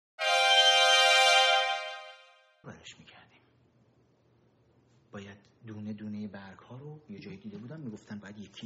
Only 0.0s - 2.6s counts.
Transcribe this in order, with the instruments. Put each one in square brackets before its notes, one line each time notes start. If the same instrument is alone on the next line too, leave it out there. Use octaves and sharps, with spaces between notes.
[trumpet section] C5 D#5 F5 G5